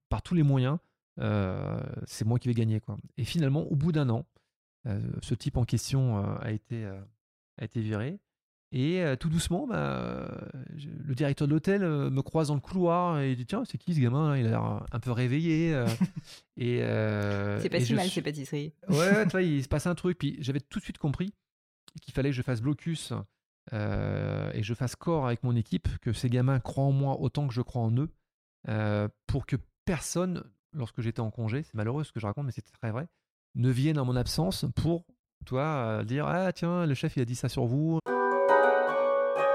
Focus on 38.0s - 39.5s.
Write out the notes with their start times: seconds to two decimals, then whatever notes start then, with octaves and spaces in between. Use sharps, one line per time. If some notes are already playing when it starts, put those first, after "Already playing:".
38.06 B3 G4
38.31 C#5
38.48 D#4 G#4 F#5 B5
38.63 A4 F#5 G5
38.87 C#5 C#6 D6
39.36 C#5 D#5 G5 G#5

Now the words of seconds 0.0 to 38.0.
par tous les moyens, euh, c'est moi qui vais gagner. Quoi. Et finalement, au bout d'un an, euh, ce type en question a, été, a été viré. Et tout doucement, bah, le directeur de l'hôtel me croise dans le couloir et il dit Tiens, c'est qui ce gamin? Il a l'air un peu réveillé. et, c'est pas si mal ces pâtisseries. Ouais, ouais il se passe un truc. Puis j'avais tout de suite compris qu'il fallait que je fasse blocus euh, et je fasse corps avec mon équipe, que ces gamins croient en moi autant que je crois en eux, euh, pour que personne, lorsque j'étais en congé, c'est malheureux ce que je raconte, mais c'est très vrai, ne vienne en mon absence pour, toi, euh, dire Ah, tiens, le chef, il a dit ça sur vous.